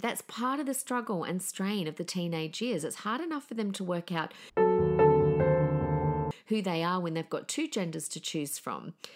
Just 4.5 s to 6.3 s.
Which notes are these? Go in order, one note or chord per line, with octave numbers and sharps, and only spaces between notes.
F#3 A4
D#2
D3 A4
D#2
D#2 C5
D3
D#2
D#2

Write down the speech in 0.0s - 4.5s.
That's part of the struggle and strain of the teenage years. It's hard enough for them to work out